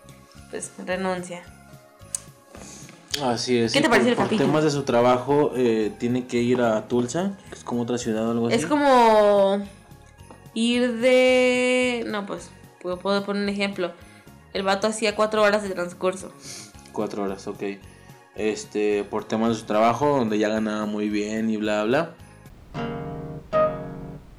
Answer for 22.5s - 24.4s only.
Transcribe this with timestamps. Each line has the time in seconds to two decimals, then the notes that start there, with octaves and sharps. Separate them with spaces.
22.74 D#2 C#3 F#3 A#3
23.53 D#2 C#3 F#3 A#3 D#5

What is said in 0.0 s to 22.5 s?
pues renuncia. Así es. ¿Qué te por- pareció el por temas de su trabajo, eh, tiene que ir a Tulsa, que es como otra ciudad o algo así. Es como ir de... No, pues, puedo, puedo poner un ejemplo. El vato hacía cuatro horas de transcurso. Cuatro horas, ok. Este, por temas de su trabajo, donde ya ganaba muy bien y bla, bla.